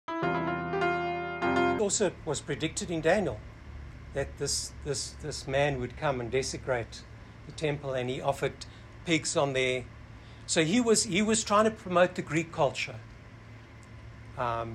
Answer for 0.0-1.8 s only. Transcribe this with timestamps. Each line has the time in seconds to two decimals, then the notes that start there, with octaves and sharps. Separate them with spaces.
0.08 E4
0.22 E2 C3 E3 G3 F4
0.34 E4
0.47 F4
0.73 G4
0.81 F4
1.41 F2 C3 G3 F4
1.56 F4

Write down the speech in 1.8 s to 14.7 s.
also was predicted in Daniel that this this this man would come and desecrate the temple and he offered pigs on there so he was, he was trying to promote the Greek culture. Um,